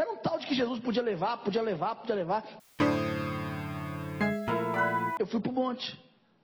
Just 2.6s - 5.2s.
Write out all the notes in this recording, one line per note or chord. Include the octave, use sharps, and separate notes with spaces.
F#2 A2 D3 D4 C5 B5 D#6
G#3 G#4 E5 G#6 C7
A#2 F3 A3 E4 A#4
B4 D5 F#5 B5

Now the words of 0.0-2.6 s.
Era um tal de que Jesus podia levar, podia levar, podia levar.